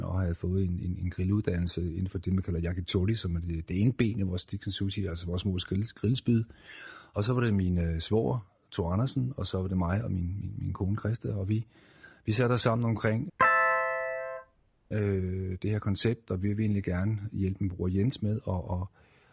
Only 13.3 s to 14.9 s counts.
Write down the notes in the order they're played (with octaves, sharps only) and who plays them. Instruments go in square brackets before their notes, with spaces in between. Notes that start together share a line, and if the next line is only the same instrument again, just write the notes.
[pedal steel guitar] C5 E5 A5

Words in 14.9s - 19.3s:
øh, det her koncept, og vi vil egentlig gerne hjælpe min bror Jens med at, at,